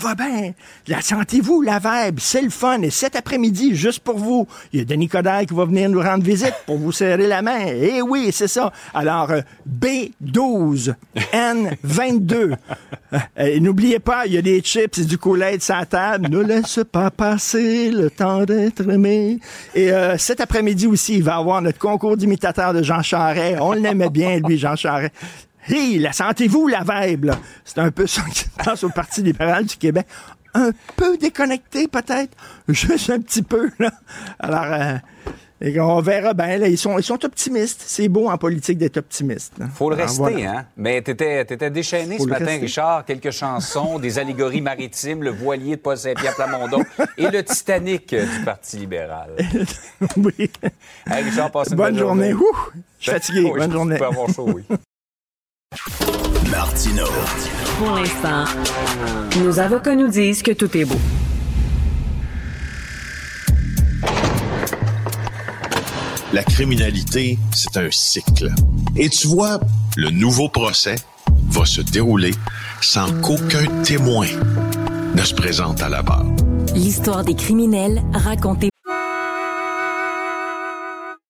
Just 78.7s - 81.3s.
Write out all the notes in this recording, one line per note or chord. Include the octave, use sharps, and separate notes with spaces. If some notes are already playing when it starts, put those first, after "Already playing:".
E4 F#4 D#6 F#6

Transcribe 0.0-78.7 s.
va bien. La sentez-vous, la verbe, c'est le fun. Et cet après-midi, juste pour vous, il y a Denis Coderre qui va venir nous rendre visite pour vous serrer la main. Eh oui, c'est ça. Alors, euh, B12, N20. Euh, et n'oubliez pas, il y a des chips et du coulet de sa table. Ne laisse pas passer le temps d'être aimé. Et euh, cet après-midi aussi, il va y avoir notre concours d'imitateur de Jean Charest. On l'aimait bien, lui, Jean Charest. Hé, la sentez-vous, la vibe, C'est un peu ça qui se passe au Parti libéral du Québec un peu déconnecté peut-être, juste un petit peu. Là. Alors, euh, et on verra bien, là. Ils sont, ils sont optimistes. C'est beau en politique d'être optimiste. là. Faut le Alors, rester, voilà. hein? Mais t'étais, t'étais déchaîné Faut ce matin, rester. Richard. Quelques chansons, des allégories maritimes, le voilier de Paul Saint-Pierre Plamondon et le Titanic du Parti libéral. oui. Hey, Richard, passe une Bonne bonne journée. Ouh, je suis fatigué. Oui, Bonne tu journée. peux avoir chaud, oui. Martino. Pour l'instant, nos avocats nous disent que tout est beau. La criminalité, c'est un cycle. Et tu vois, le nouveau procès va se dérouler sans qu'aucun témoin ne se présente à la barre. L'histoire des criminels racontée